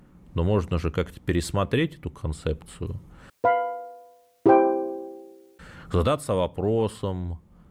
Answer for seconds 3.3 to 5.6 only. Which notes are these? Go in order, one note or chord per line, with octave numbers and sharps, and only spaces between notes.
B4 F5 B5
E4 G4 C5 G5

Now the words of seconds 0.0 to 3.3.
Но можно же как-то пересмотреть эту концепцию,